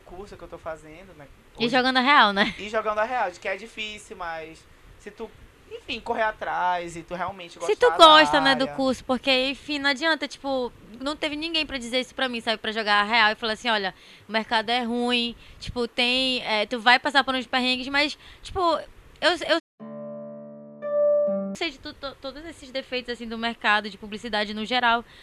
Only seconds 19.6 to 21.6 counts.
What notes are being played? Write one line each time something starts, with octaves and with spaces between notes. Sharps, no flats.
D2
D5
G3